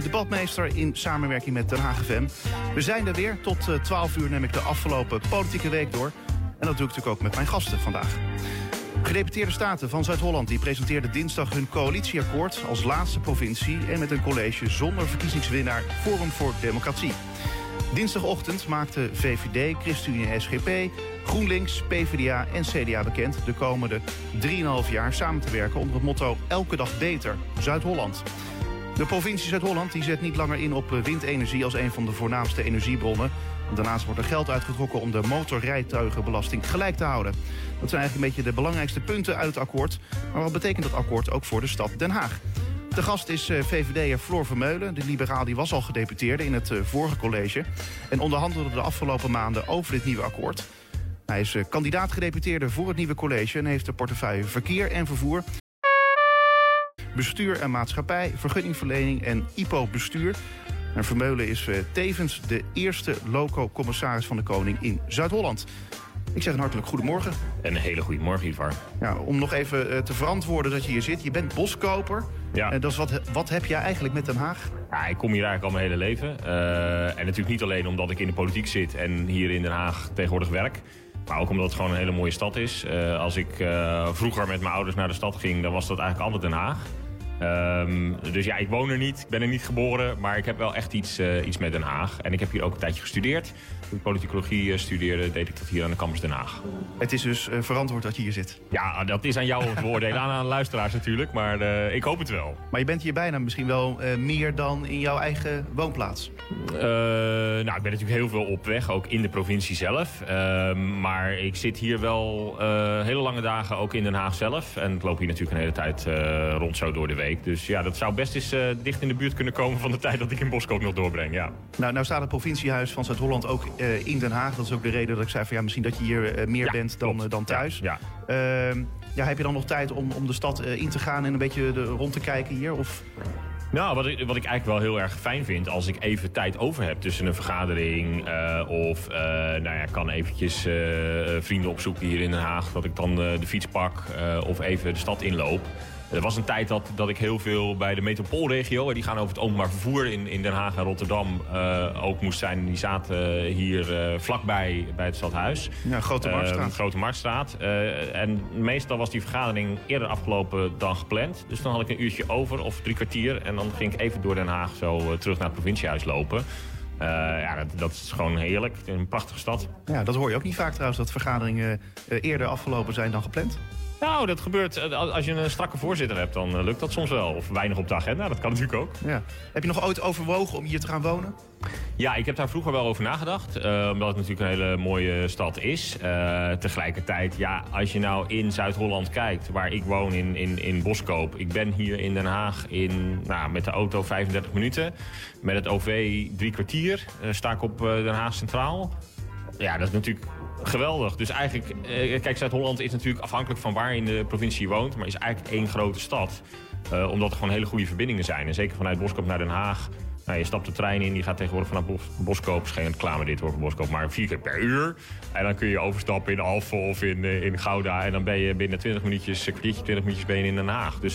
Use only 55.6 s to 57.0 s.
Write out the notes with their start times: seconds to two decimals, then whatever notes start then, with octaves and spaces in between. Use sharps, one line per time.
55.84 C#5
56.16 D5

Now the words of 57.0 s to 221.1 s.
bestuur en maatschappij... vergunningverlening en IPO-bestuur. En Vermeulen is tevens de eerste loco-commissaris van de Koning in Zuid-Holland. Ik zeg een hartelijk goedemorgen. Een hele goede morgen, Ivar. Ja, om nog even te verantwoorden dat je hier zit. Je bent boskoper. Ja. En dat is wat, wat heb jij eigenlijk met Den Haag? Ja, ik kom hier eigenlijk al mijn hele leven. Uh, en natuurlijk niet alleen omdat ik in de politiek zit en hier in Den Haag tegenwoordig werk. Maar ook omdat het gewoon een hele mooie stad is. Uh, als ik uh, vroeger met mijn ouders naar de stad ging, dan was dat eigenlijk altijd Den Haag. Um, dus ja, ik woon er niet, ik ben er niet geboren, maar ik heb wel echt iets, uh, iets met Den Haag. En ik heb hier ook een tijdje gestudeerd. Ik politicologie studeerde, deed ik dat hier aan de campus Den Haag. Het is dus verantwoord dat je hier zit? Ja, dat is aan jou te beoordelen, aan, aan luisteraars natuurlijk, maar ik hoop het wel. Maar je bent hier bijna misschien wel meer dan in jouw eigen woonplaats? nou, ik ben natuurlijk heel veel op weg, ook in de provincie zelf. Ehm, maar ik zit hier wel hele lange dagen ook in Den Haag zelf. En ik loop hier natuurlijk een hele tijd rond zo door de week. Dus ja, dat zou best eens dicht in de buurt kunnen komen van de tijd dat ik in Boskoop nog doorbreng. Ja. Nou, nou staat het provinciehuis van Zuid-Holland ook uh, in Den Haag. Dat is ook de reden dat ik zei van ja, misschien dat je hier uh, meer ja, bent dan, dan thuis. Ja, ja. ja, heb je dan nog tijd om, om de stad in te gaan en een beetje de, rond te kijken hier? Of... Nou, wat ik, wat ik eigenlijk wel heel erg fijn vind... als ik even tijd over heb tussen een vergadering... Uh, of uh, nou ja, kan eventjes uh, vrienden opzoeken hier in Den Haag... dat ik dan de fiets pak of even de stad inloop... Er was een tijd dat, dat ik heel veel bij de metropoolregio... die gaan over het openbaar vervoer in, in Den Haag en Rotterdam uh, ook moest zijn. Die zaten hier uh, vlakbij bij het stadhuis. Ja, Grote Marktstraat. Uh, Grote Marktstraat. en meestal was die vergadering eerder afgelopen dan gepland. Dus dan had ik een uurtje over of drie kwartier. En dan ging ik even door Den Haag zo terug naar het provinciehuis lopen. Uh, ja, dat, dat, is gewoon heerlijk. Een prachtige stad. Ja, dat hoor je ook niet vaak trouwens, dat vergaderingen eerder afgelopen zijn dan gepland. Nou, dat gebeurt. Als je een strakke voorzitter hebt, dan lukt dat soms wel. Of weinig op de agenda, dat kan natuurlijk ook. Ja. Heb je nog ooit overwogen om hier te gaan wonen? Ja, ik heb daar vroeger wel over nagedacht. Uh, omdat het natuurlijk een hele mooie stad is. Uh, tegelijkertijd, ja, als je nou in Zuid-Holland kijkt, waar ik woon in, in, in Boskoop. Ik ben hier in Den Haag in, nou, met de auto 35 minuten. Met het OV drie kwartier. Uh, sta ik op Den Haag Centraal. Ja, dat is natuurlijk geweldig. Dus eigenlijk, eh, kijk, Zuid-Holland is natuurlijk afhankelijk van waar je in de provincie je woont. Maar is eigenlijk één grote stad. Uh, omdat er gewoon hele goede verbindingen zijn. En zeker vanuit Boskoop naar Den Haag. Nou, je stapt de trein in, die gaat tegenwoordig vanaf Bos Boskoop. geen reclame dit hoor voor Boskoop, maar vier keer per uur. En dan kun je overstappen in Alphen of in, in Gouda. En dan ben je binnen 20 minuutjes, een kwartiertje, 20 minuutjes ben je in Den Haag. Dus